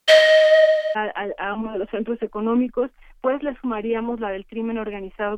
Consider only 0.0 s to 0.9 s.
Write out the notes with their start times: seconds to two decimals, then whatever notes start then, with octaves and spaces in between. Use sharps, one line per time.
0.08 D#5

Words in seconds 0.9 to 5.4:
a, a, uno de los centros económicos, pues le sumaríamos la del crimen organizado